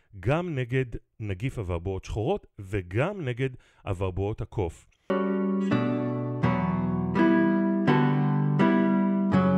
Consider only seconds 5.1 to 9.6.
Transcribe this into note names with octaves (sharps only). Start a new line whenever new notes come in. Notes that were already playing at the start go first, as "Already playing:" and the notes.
Already playing: G3 C#4 F#4 A4 D5
B2 A3 D4
E2 B2 F#3 B3
G3 B3 E4
D3 G3 B3 F#4 A4
G3 B3 E4
F#2 C#3 F#3